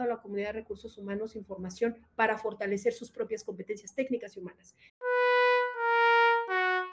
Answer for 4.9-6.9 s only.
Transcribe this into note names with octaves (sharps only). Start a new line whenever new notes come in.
B4
A#4
F#4